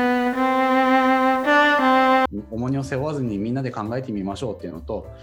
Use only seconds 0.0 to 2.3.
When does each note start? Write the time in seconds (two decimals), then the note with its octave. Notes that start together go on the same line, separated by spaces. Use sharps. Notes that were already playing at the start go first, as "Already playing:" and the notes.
Already playing: B3
0.35 C4
1.45 D4
1.81 C4